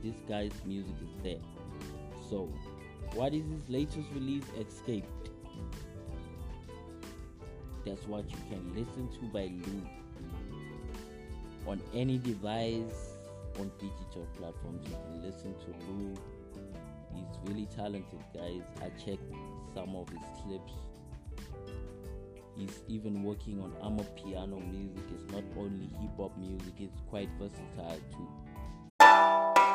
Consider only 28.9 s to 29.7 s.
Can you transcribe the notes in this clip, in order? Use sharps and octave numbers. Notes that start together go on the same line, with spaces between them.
E3 G3 A5
G3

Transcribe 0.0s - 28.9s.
This guy's music is there. So, what is his latest release? Escaped. That's what you can listen to by Lou on any device on digital platforms. You can listen to Lou. He's really talented, guys. I checked some of his clips. He's even working on amapiano music. It's not only hip hop music, it's quite versatile too.